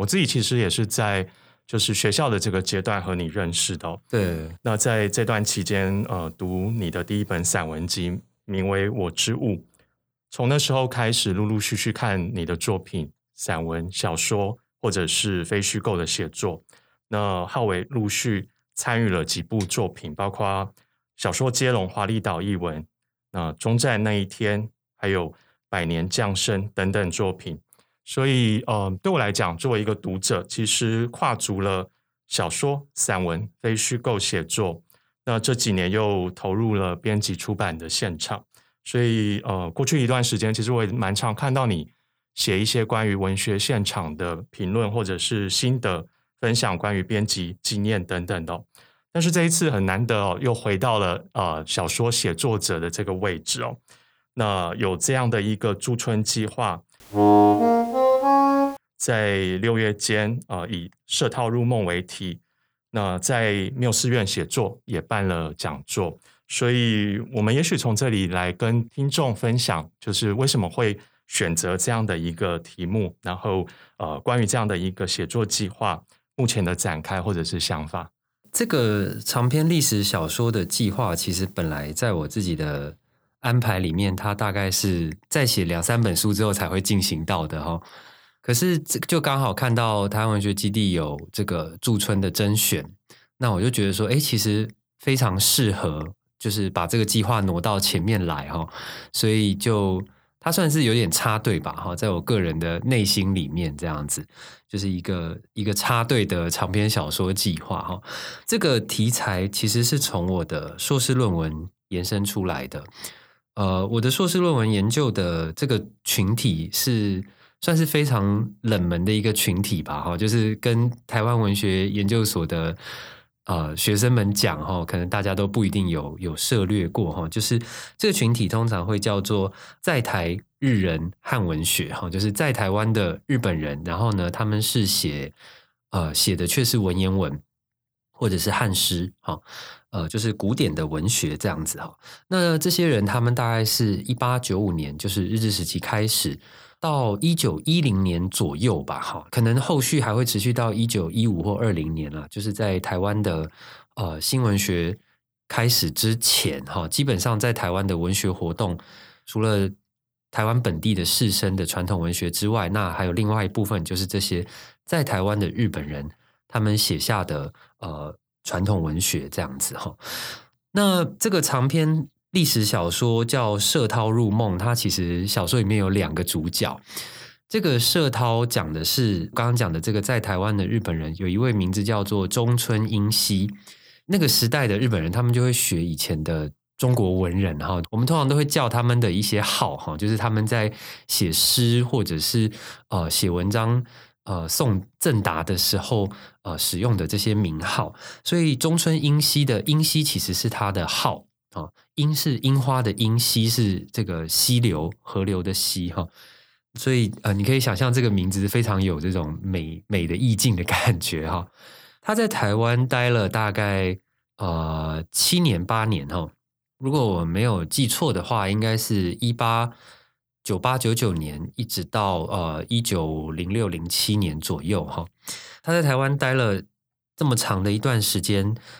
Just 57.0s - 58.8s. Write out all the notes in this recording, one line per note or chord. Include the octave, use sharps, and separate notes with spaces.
G#2
A#3
C4
C#4